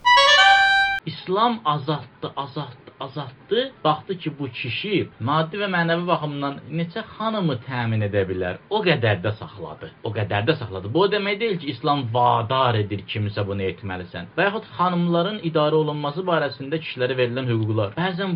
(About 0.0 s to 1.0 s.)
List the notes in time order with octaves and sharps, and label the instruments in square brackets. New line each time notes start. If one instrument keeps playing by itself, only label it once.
[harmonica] B5
C#5
D5
G5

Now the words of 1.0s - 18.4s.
İslam azaltdı, azaltdı, azaltdı. Baxdı ki, bu kişi maddi və mənəvi baxımdan neçə xanımı təmin edə bilər. O qədər də saxladı. O qədər də saxladı. Bu o demək deyil ki, İslam vadar edir kimsə bunu etməlisən. Və yaxud xanımların idarə olunması barəsində kişilərə verilən hüquqlar. Bəzən